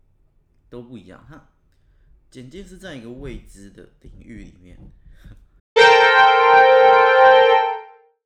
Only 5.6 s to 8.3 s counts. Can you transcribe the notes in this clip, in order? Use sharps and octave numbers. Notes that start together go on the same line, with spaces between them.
A4 A#4 C5 G5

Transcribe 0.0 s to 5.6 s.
都不一样。哈，简介是在一个未知的领域里面，